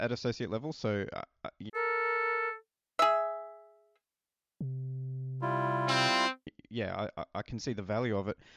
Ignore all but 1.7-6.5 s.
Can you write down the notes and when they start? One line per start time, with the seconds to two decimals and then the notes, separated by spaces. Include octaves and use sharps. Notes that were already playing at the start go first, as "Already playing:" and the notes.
1.75 A4 A#4
2.99 G#4 E5
4.61 C3
5.42 G3 E4 F4
5.88 C4